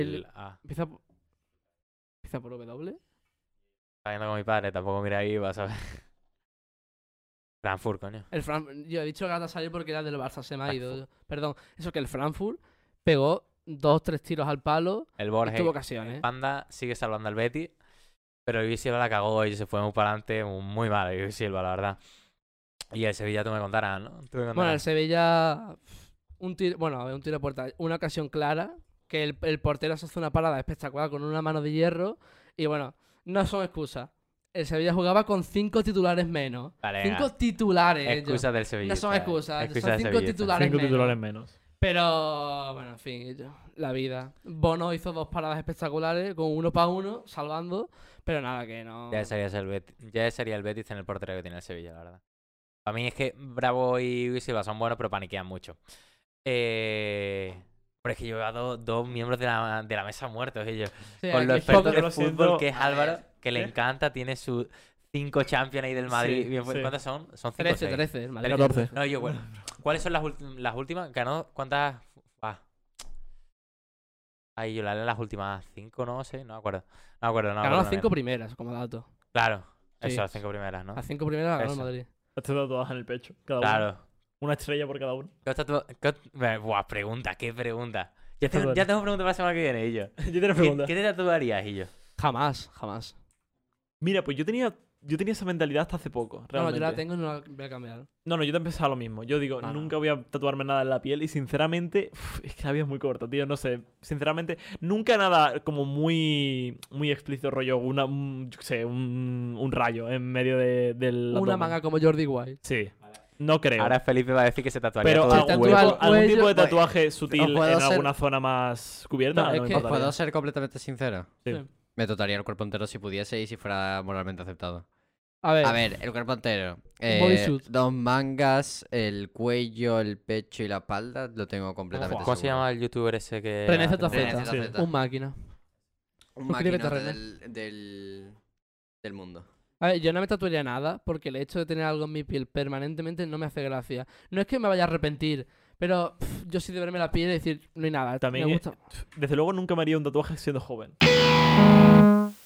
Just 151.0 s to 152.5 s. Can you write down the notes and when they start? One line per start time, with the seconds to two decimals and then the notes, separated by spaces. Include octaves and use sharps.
151.02 D#2 B4
151.57 G#3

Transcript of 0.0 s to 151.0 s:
El- Ah, empieza por... Empieza por W. está viendo con mi padre, tampoco mira ahí, vas a ver. Frankfurt, coño. El Fran- Yo he dicho Galatasaray porque era del Barça, se me ha ido. Perdón, eso que el Frankfurt pegó dos, tres tiros al palo. El Borja Tuvo ocasiones. Panda sigue salvando al Betis, pero Luis Silva la cagó y se fue muy para adelante, muy mal Luis Silva, la verdad. Y el Sevilla tú me contarás, ¿no? Tú me Bueno, el contarás. Sevilla. Un tiro, bueno, un tiro de puerta. Una ocasión clara. Que el, el portero se hace una parada espectacular con una mano de hierro. Y bueno, no son excusas. El Sevilla jugaba con cinco titulares menos. Vale, cinco venga. titulares. ellos. Excusas del Sevilla. No son excusas, Excusas son cinco Sevilla. titulares. Cinco menos. titulares menos. Pero, bueno, en fin, ellos, la vida. Bono hizo dos paradas espectaculares, con uno para uno, salvando. Pero nada, que no. Ya sería, el Betis, ya sería el Betis en el portero que tiene el Sevilla, la verdad. A mí es que Bravo y Silva son buenos, pero paniquean mucho. Eh... Pero es que yo he dado dos miembros de la, de la mesa muertos ellos. Sí, Con aquí lo es experto poco- yo de lo fútbol siento. que es Álvaro, que le ¿Qué? encanta, tiene sus cinco Champions ahí del Madrid. Sí, sí. ¿Cuántas son? Son cinco o 13, seis. 13. el Madrid 14. 13. No, yo, bueno. ¿Cuáles son las, las últimas? ¿Ganó cuántas? Ah. Ahí yo la las últimas cinco, no sé, no me acuerdo. No me acuerdo, no me Ganó las cinco primeras, como dato. Claro, Sí. eso, las cinco primeras, ¿no? Las cinco primeras las ganó el. Madrid. Este tatuaje en el pecho. Cada uno. Claro. Una estrella por cada uno. ¿Qué tu- qué Buah, pregunta, qué pregunta. Ya, tengo- Tatuaje. ya tengo pregunta para la semana que viene, y yo. yo tengo ¿Qué. ¿Qué te tatuarías, y yo? Jamás, jamás. Mira, pues yo tenía, yo tenía esa mentalidad hasta hace poco. No, no, Realmente. yo la tengo y no la voy a cambiar. No, no, yo te empezaba lo mismo. Yo digo, no. nunca voy a tatuarme nada en la piel y sinceramente, uf, es que la vida es muy corta, tío. No sé, sinceramente, nunca nada como muy muy explícito rollo, una, un, yo qué sé, un, un rayo en medio de, del Una abdomen. manga como Jordi White. Sí, no creo. Ahora Felipe va a decir que se tatuaría pero todo el Se algún, tipo, algún cuello. tipo de Pues, tatuaje sutil en alguna zona más cubierta, No, no, es me que- importaría. ¿Puedo ser completamente sincero? Sí. Sí. Me tatuaría el cuerpo entero si pudiese y si fuera moralmente aceptado. A ver, A ver, el cuerpo entero. Eh, bodysuit. dos mangas, el cuello, el pecho y la espalda lo tengo completamente ¿Cómo se llama el youtuber ese que. René ZZ. Un máquina. Un René. del, del, del mundo. A ver, yo no me tatuaría nada porque el hecho de tener algo en mi piel permanentemente no me hace gracia. No es que me vaya a arrepentir, pero pff, yo sí de verme la piel y decir, no hay nada. También me gusta. Desde luego nunca me haría un tatuaje siendo joven.